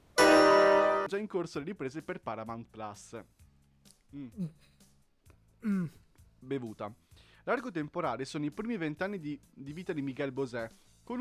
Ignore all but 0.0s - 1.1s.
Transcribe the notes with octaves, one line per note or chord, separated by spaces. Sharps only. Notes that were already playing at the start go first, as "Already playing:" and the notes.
A#2 G3 D#4 B4 D5 D#5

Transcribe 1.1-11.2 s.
già in corso le riprese per Paramount Plus. Mm, Mm, bevuta. L'arco temporale sono i primi vent'anni di, di vita di Miguel Bosé, con